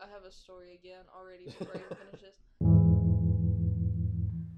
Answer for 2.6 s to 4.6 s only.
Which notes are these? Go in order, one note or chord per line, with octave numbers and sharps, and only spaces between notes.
E2 G#2 E3